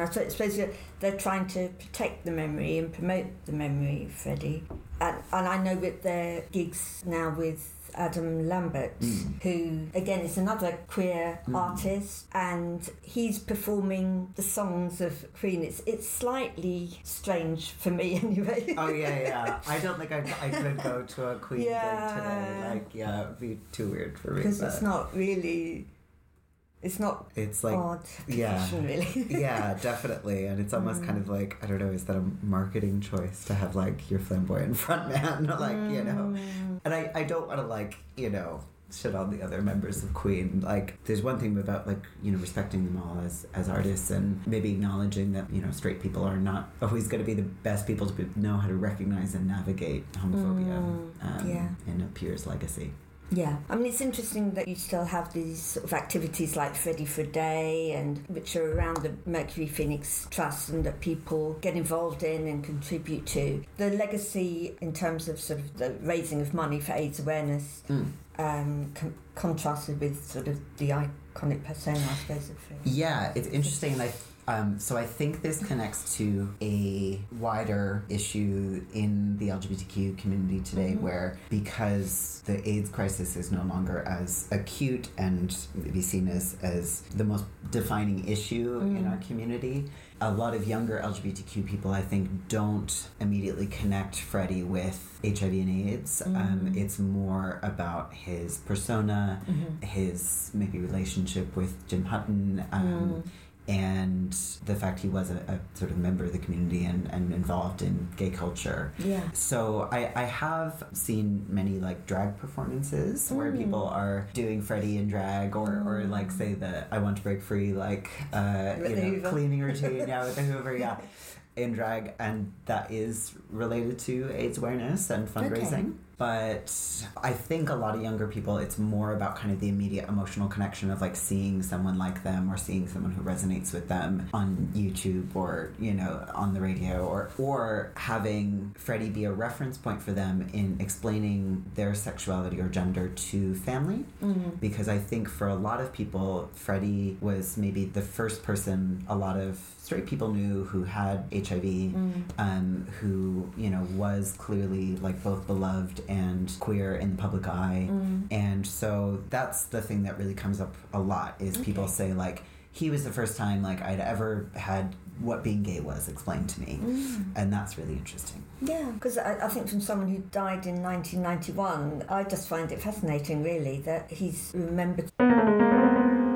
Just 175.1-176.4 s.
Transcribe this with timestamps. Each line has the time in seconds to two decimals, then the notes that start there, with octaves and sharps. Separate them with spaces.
175.20 B3
175.30 A#3
175.38 A3
175.47 G#3
175.59 A#3
175.72 B3
175.77 C4
175.83 B3
175.96 B3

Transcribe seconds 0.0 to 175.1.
I suppose they're trying to protect the memory and promote the memory of Freddie. And, and I know with their gigs now with Adam Lambert, Mm. who again is another queer Mm. artist, and he's performing the songs of Queen. It's it's slightly strange for me anyway. Oh yeah, yeah. I don't think I, I could go to a Queen Yeah. gig today. Like, yeah, it'd be too weird for me. because it's not really, it's not It's like, odd yeah. really. yeah, definitely, and it's almost kind of like I don't know. Is that a marketing choice to have like your flamboyant front man, like you know? Mm. And I, I don't want to like you know shit on the other members of Queen. Like, there's one thing about like you know respecting them all as as artists and maybe acknowledging that you know straight people are not always going to be the best people to be, know how to recognize and navigate homophobia Mm, um, yeah. in a peer's legacy. Yeah, I mean it's interesting that you still have these sort of activities like Freddie for a Day and which are around the Mercury Phoenix Trust and that people get involved in and contribute to. The legacy in terms of sort of the raising of money for AIDS awareness Mm. um, con- contrasted with sort of the iconic persona, I suppose, of. Yeah, it's interesting. Like, um, so I think this connects to a wider issue in the LGBTQ community today, Mhm. where because the AIDS crisis is no longer as acute and maybe seen as as the most defining issue in Mm. our community. A lot of younger LGBTQ people, I think, don't immediately connect Freddie with HIV and AIDS. Um, Mm. it's more about his persona, Mhm. his maybe relationship with Jim Hutton, um, Mm. And the fact he was a, a sort of member of the community and, and involved in gay culture. Yeah. So I, I have seen many like drag performances where Mm. people are doing Freddie in drag or, or Mm. like say the I want to break free like uh, you know Hoover. cleaning routine yeah with the Hoover yeah in drag and that is related to AIDS awareness and fundraising. But I think a lot of younger people, it's more about kind of the immediate emotional connection of like seeing someone like them or seeing someone who resonates with them on YouTube or, you know, on the radio or, or having Freddie be a reference point for them in explaining their sexuality or gender to family Mm. because I think for a lot of people, Freddie was maybe the first person a lot of straight people knew who had HIV, Mm. um, who you know was clearly like both beloved and queer in the public eye, Mm. and so that's the thing that really comes up a lot is people say like he was the first time like I'd ever had what being gay was explained to me, Mm. and that's really interesting. Yeah, because I, I think from someone who died in 1991, I just find it fascinating, really, that he's remembered